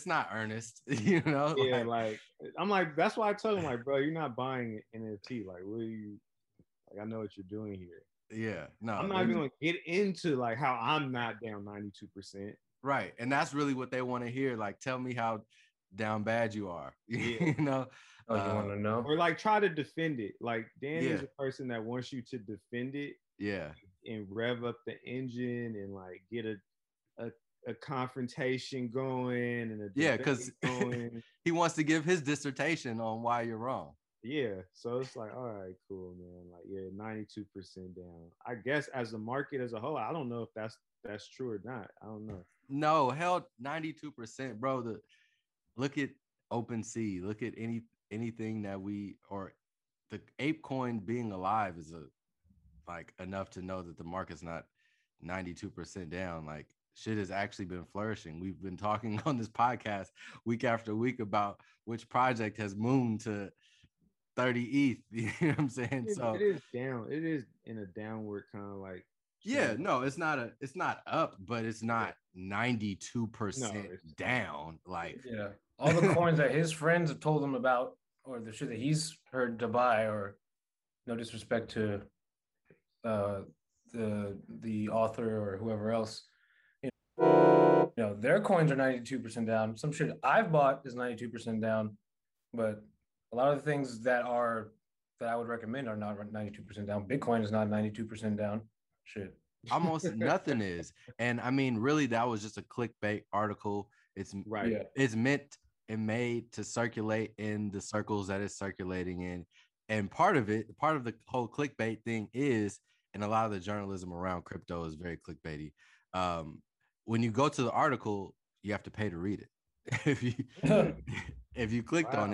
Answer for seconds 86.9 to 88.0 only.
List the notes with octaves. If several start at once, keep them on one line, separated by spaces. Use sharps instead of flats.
D3 F3 E4 F#4 A#4 B4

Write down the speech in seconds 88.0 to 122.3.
know, their coins are 92% down. Some shit I've bought is 92% down, but a lot of the things that are that I would recommend are not 92% down. Bitcoin is not 92% down. Shit. almost nothing is. And I mean, really, that was just a clickbait article. It's Right. Yeah. it's meant and made to circulate in the circles that it's circulating in. And part of it, part of the whole clickbait thing is, and a lot of the journalism around crypto is very clickbaity. Um, when you go to the article, you have to pay to read it. if you if you clicked on